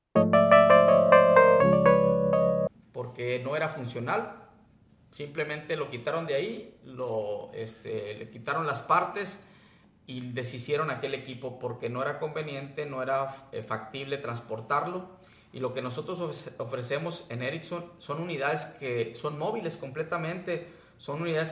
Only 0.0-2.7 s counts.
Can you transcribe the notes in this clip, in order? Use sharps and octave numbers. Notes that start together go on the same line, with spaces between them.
G#2 F3 A3 C#5 D#5
D5 E5
D5 E5
C5 D5
C#5 D#5
C5 D5
A#4 C5
C#2 C#3 F3 G#3 C#5
D5
B4 C#5
C#5 D#5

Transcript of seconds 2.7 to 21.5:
porque no era funcional, Simplemente lo quitaron de ahí, lo, este, le quitaron las partes y deshicieron aquel equipo porque no era conveniente, no era eh, factible transportarlo. Y lo que nosotros ofrecemos en Ericsson son unidades que son móviles completamente, son unidades